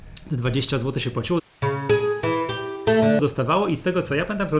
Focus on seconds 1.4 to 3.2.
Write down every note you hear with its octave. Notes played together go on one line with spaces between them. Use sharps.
C#3
G#4
E3
G4
A3
D3